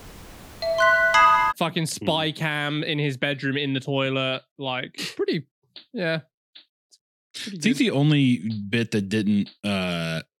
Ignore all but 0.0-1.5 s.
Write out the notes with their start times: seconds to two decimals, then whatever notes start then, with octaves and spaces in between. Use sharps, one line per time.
0.62 E5
0.78 C6 F#6 B6
1.14 A5 B5 D#6 G#6 C7 E7